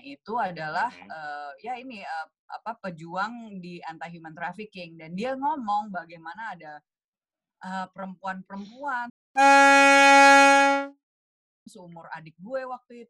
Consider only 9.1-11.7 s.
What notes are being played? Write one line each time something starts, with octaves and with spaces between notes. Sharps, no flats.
C#4 G#5